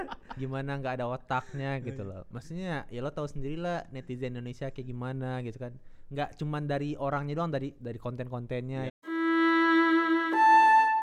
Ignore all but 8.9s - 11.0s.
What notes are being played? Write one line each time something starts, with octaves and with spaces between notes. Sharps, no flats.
E4
A5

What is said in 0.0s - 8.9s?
gimana nggak ada otaknya gitu loh. Maksudnya ya lo tahu sendiri lah netizen Indonesia kayak gimana gitu kan. Nggak cuman dari orangnya doang dari dari konten-kontennya Iya.